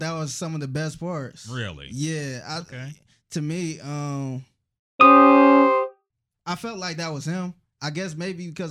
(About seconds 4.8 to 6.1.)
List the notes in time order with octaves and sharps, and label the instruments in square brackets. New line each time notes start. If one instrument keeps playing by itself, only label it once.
[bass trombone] C#4 [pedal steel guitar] G4 D#6 [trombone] C5